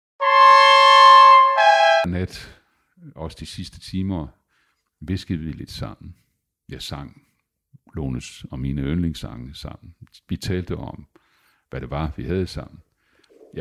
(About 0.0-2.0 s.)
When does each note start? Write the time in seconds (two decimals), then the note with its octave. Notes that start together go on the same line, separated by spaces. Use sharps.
0.21 C#5 A5 C6
1.56 E5 G5 G#5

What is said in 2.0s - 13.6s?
nat, også de sidste timer, viskede vi lidt sammen. Jeg sang Lones og mine yndlingssange sammen. Vi talte om, hvad det var, vi havde sammen. Jeg